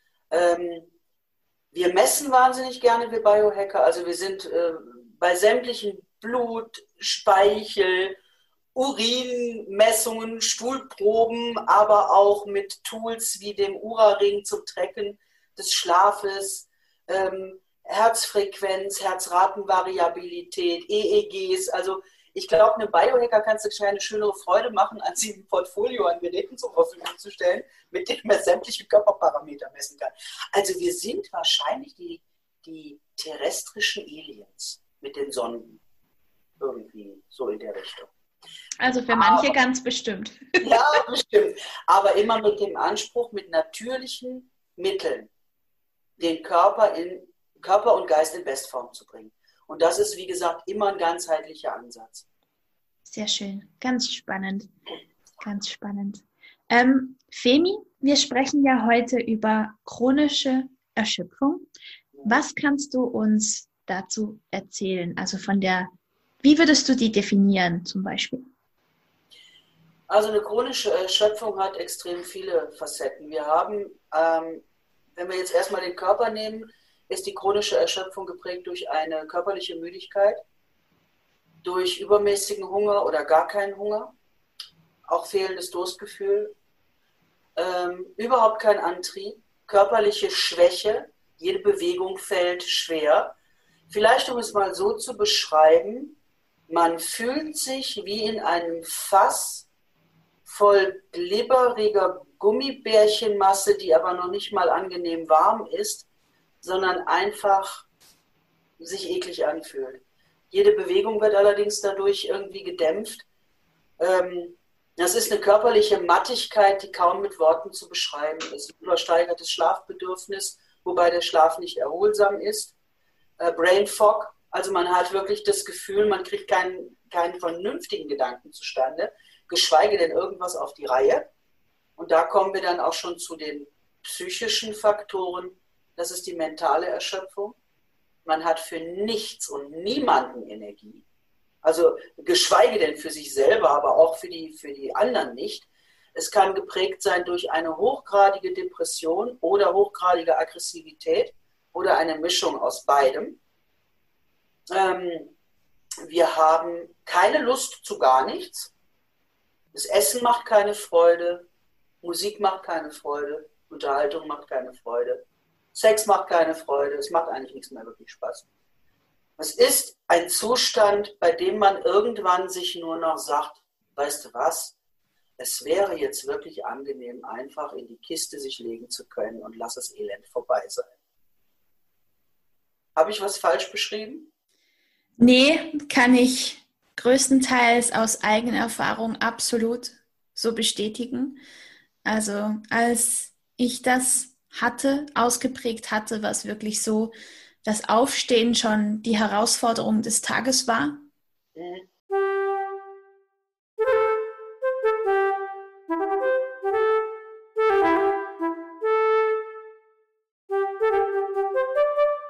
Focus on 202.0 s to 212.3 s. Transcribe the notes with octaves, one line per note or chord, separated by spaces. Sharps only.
G4
A4
C5
A4
C5
A4
G4
E4
G4
G4
C5
G4
A4
A4
G4
E4
G4
E4
A4
G4
A4
G4
G4
G4
C5
D5
D5